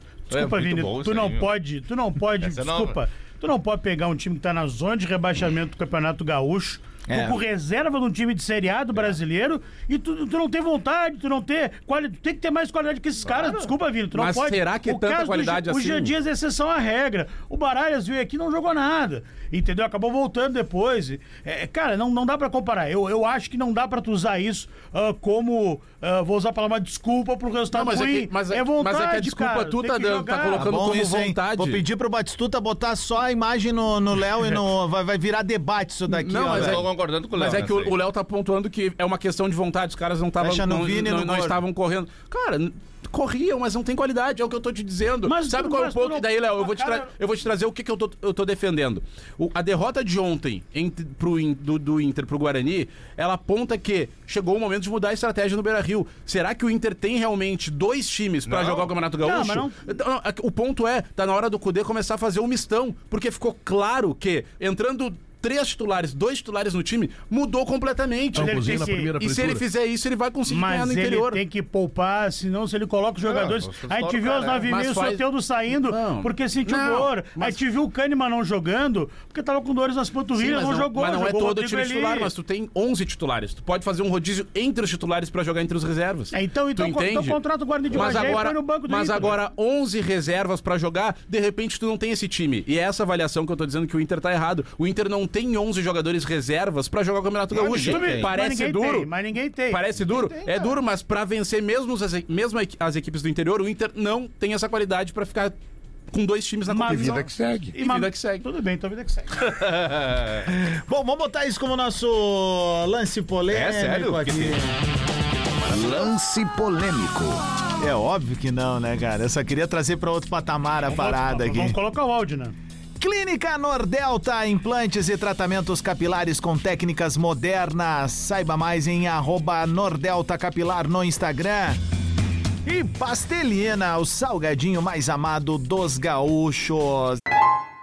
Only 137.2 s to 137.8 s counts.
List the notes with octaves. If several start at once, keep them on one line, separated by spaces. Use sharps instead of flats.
B6
G#5
A5
C6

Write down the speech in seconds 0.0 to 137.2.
Desculpa, É Vini, tu não aí, pode, tu não pode, é nova. desculpa, tu não pode pegar um time que tá na zona de rebaixamento do Campeonato Gaúcho, É. tu com reserva de um time de Série A do brasileiro, e tu, tu não tem vontade, tu não tem qualidade, tu tem que ter mais qualidade que esses caras, desculpa, Vini, tu não Mas pode. será que é o tanta do qualidade Gia- O assim? Jean Dias é exceção à regra, o Baralhas veio aqui e não jogou nada, entendeu? Acabou voltando depois, É, cara, não, não dá pra comparar, eu, eu acho que não dá pra tu usar isso ah, como, ah, vou usar a palavra desculpa pro resultado Não, mas é ruim, que- mas é- é vontade, mas é que a desculpa cara, tu tá que dando, tá colocando- Tá bom como isso, hein? vontade. Vou pedir pro Batistuta botar só a imagem no no Léo e no. Vai, vai virar debate isso daqui, Não, ó, mas Eu tô concordando com o Léo. Mas é que nessa aí. o o Léo tá pontuando que é uma questão de vontade. Os caras não estavam não, Vini não, estavam correndo. Cara, corriam, mas não tem qualidade, é o que eu tô te dizendo. Mas Sabe qual é o ponto? não- E daí, Léo, eu vou te, Cara- eu vou te trazer o que, que eu, tô, eu tô defendendo. O- a derrota de ontem entre, pro, In- do, do Inter pro Guarani, ela aponta que chegou o momento de mudar a estratégia no Beira Rio. Será que o Inter tem realmente dois times pra Não. jogar o Campeonato Gaúcho? não- Então, não, O ponto é, tá na hora do Cudê começar a fazer um mistão, porque ficou claro que entrando três titulares, dois titulares no time, mudou completamente. Cozinha que- primeira E se ele fizer isso, ele vai conseguir ganhar Mas no ele interior. tem que poupar, senão se ele coloca os jogadores. Não, você a gente estoura viu o aos cara, nove e mas meia o faz- Soteldo saindo Não. porque sentiu Não, dor. mas- A gente viu o Kahneman não jogando porque tava com dores nas panturrilhas, mas não, não, jogou. mas não é jogou o todo time Eli. titular, mas tu tem 11 titulares. Tu pode fazer um rodízio entre os titulares pra jogar entre os reservas. É, então, então, tu então contrata o Guarani de mas e agora, no banco do Mas Inter, agora 11 reservas pra jogar, de repente tu não tem esse time. E é essa avaliação que eu tô dizendo que o Inter tá errado. O Inter não tem 11 jogadores reservas pra jogar o Campeonato Mas Gaúcho. ninguém tem. mas Parece ninguém duro. Tem, mas ninguém tem. Parece duro? é duro, mas pra vencer mesmo as, mesmo as equipes do interior, o Inter não tem essa qualidade pra ficar com dois times na Mas- competição. Vida que segue. E, E vida que segue. Tudo bem, então vida que segue. Bom, vamos botar isso como nosso lance polêmico É sério? aqui. Lance polêmico. É óbvio que não, né, cara? Eu só queria trazer pra outro patamar a parada vamos, aqui. Vamos colocar o áudio, né? Clínica Nordelta, implantes e tratamentos capilares com técnicas modernas. Saiba mais em arroba Nordelta Capilar no Instagram. E Pastelina, o salgadinho mais amado dos gaúchos.